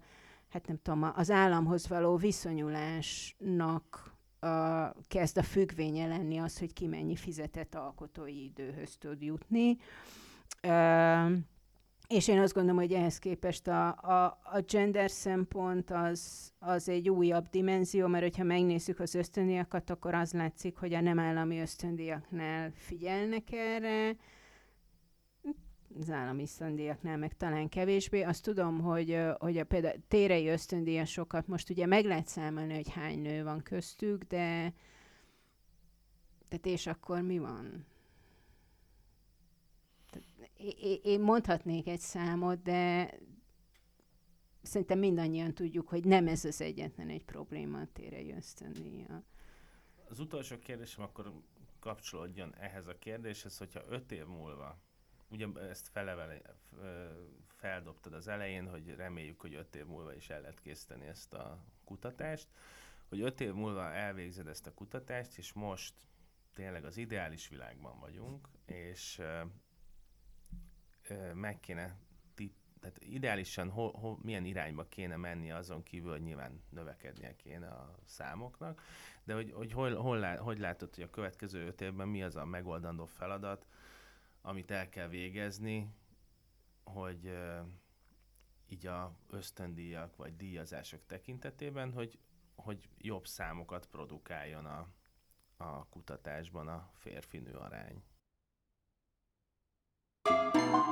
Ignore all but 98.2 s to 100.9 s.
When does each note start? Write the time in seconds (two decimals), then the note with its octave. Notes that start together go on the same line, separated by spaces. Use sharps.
100.25 F2 G#4 E5 F5 D6
100.54 B2 A3 B3 D#4 A6 C7
100.73 F#5 C6